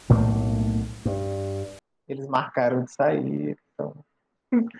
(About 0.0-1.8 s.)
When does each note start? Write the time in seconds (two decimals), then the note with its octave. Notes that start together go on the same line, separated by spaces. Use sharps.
0.09 B1 A2 A3 A#3
1.05 G2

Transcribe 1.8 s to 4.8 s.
eles marcaram de sair então